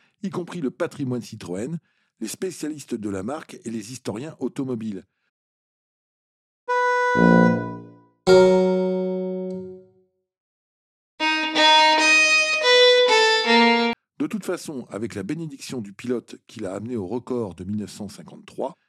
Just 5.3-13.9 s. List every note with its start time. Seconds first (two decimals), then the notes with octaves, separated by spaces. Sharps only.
6.69 B4
7.15 A#1
8.27 F#3 A#4
11.20 D#4
11.55 D#4
12.00 D#5
12.63 B4
13.08 A4
13.46 A#3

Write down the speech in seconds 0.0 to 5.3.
y compris le patrimoine Citroën, les spécialistes de la marque et les historiens automobiles.